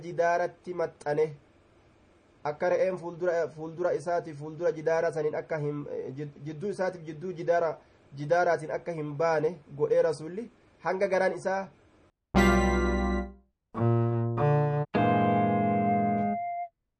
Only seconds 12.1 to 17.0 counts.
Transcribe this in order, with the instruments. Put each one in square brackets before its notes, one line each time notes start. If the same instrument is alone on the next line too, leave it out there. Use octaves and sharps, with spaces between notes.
[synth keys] B1 G3 F4 B6
[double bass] A#2
D3
[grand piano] G2 A#2 E3 [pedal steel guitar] G#3 C5 [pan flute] F5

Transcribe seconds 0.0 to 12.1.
jidaaratti maxxane akka re'een fuuldura isaatiif fuuldura jidaara saniin akka hin jidduu isaatiif jidduu jidaara jidaaraatiin akka hin baane godhee rasuulli hanga garaan isaa